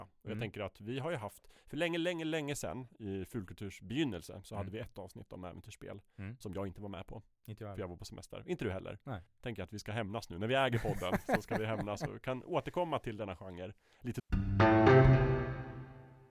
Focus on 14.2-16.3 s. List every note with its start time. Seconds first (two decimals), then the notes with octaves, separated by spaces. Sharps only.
14.32 G2
14.60 A2
14.86 C3
15.04 C3
15.13 B2